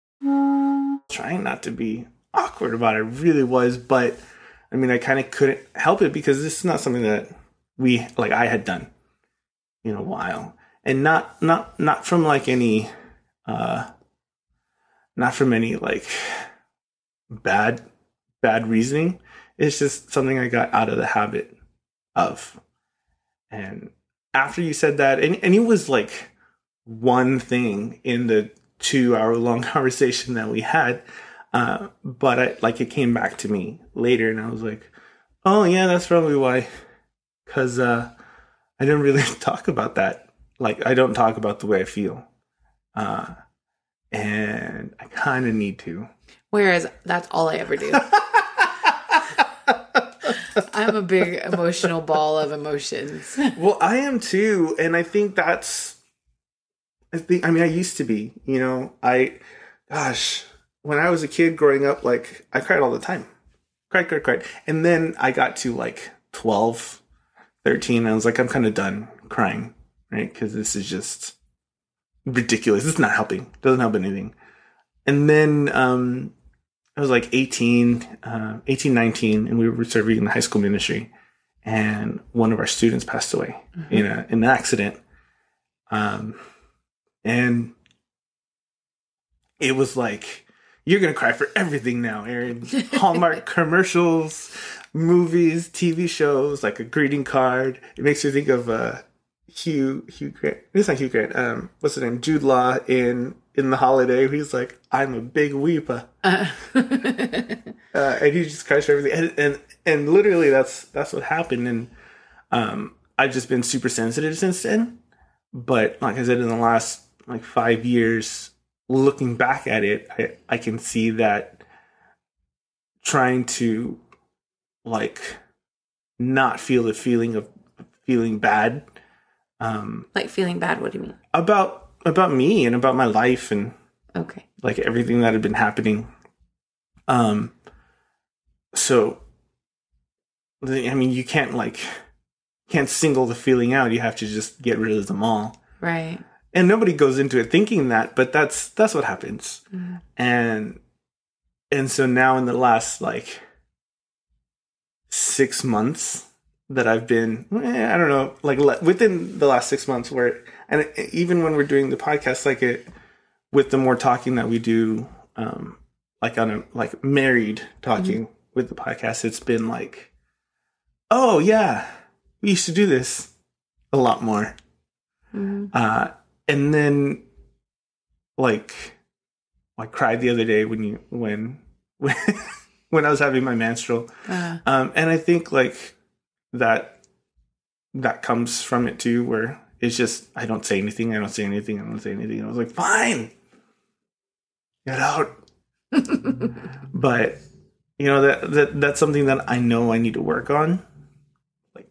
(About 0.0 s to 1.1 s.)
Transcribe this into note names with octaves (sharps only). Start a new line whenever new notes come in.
C#4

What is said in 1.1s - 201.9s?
trying not to be awkward about it. I really was, but I mean, I kind of couldn't help it because this is not something that we, like, I had done in a while. And not, not, not from like any, uh, not from any like bad bad reasoning it's just something i got out of the habit of and after you said that and, and it was like one thing in the two hour long conversation that we had uh, but I, like it came back to me later and i was like oh yeah that's probably why. Because uh, i didn't really talk about that. Like i don't talk about the way i feel. Uh, and i kind of need to. Whereas that's all I ever do. I'm a big emotional ball of emotions. Well, I am too, and I think that's. I think I mean I used to be, you know. I, gosh, when I was a kid growing up, like I cried all the time, cried, cried, cried, and then I got to like 12, 13, and I was like, I'm kind of done crying, right? Because this is just ridiculous. It's not helping. Doesn't help anything. And then um, I was like 18, uh, 18, 19, and we were serving in the high school ministry and one of our students passed away in a in an accident. Um, and it was like you're gonna cry for everything now, Aaron. Hallmark commercials, movies, TV shows, like a greeting card. It makes you think of uh, Hugh Hugh Grant. It's not Hugh Grant. Um, what's his name? Jude Law in in the holiday. He's like, I'm a big weeper Uh, uh, and he just for everything. And, and and literally, that's that's what happened. And um, I've just been super sensitive since then. But like I said, in the last like five years, looking back at it, I I can see that trying to like not feel the feeling of feeling bad um, Like feeling bad. What do you mean? about about me and about my life and Okay. like everything that had been happening. Um, so I mean, you can't like can't single the feeling out. You have to just get rid of them all. Right. And nobody goes into it thinking that, but that's that's what happens. Mhm. And and so now in the last like six months that I've been, eh, I don't know, like le- within the last six months, where and it, even when we're doing the podcast, like it with the more talking that we do, um, like on a like married talking with the podcast, it's been like, oh yeah, we used to do this a lot more. Mhm. Uh, and then, like, I cried the other day when you when when when I was having my menstrual, Uh, um, and I think like that that comes from it too, where it's just I don't say anything, I don't say anything, I don't say anything. And I was like, fine, get out. but you know that that that's something that I know I need to work on, like